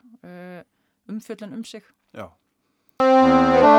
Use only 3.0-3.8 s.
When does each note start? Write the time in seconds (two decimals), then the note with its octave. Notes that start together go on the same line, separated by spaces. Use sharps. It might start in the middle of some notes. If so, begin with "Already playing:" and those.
Already playing: C4
3.21 E2
3.53 B3
3.61 A3 D4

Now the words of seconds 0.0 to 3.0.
e, umfjöldun um sig. Já